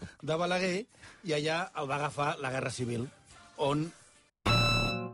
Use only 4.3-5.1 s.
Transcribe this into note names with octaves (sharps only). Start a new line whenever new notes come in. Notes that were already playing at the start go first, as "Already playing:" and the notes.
D1 A#2 F3 F#3 E6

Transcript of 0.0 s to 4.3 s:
de Balaguer, i allà el va agafar la Guerra Civil, on